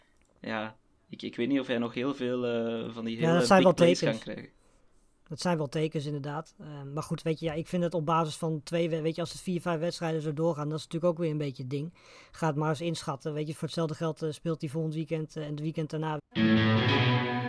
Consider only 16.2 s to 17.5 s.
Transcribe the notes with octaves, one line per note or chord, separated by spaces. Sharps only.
A2 B3
A2
B2
C#3
B2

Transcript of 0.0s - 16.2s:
Ja, ik, ik weet niet of hij nog heel veel eh, van die Ja, hele dat zijn big plays kan krijgen. Dat zijn wel tekens inderdaad. Ehm, maar goed, weet je, ja, ik vind het op basis van twee, we- weet je, als het vier, vijf wedstrijden zo doorgaan, dat is natuurlijk ook weer een beetje het ding. Ga het maar eens inschatten. Weet je, voor hetzelfde geld eh, speelt hij volgend weekend eh, en het weekend daarna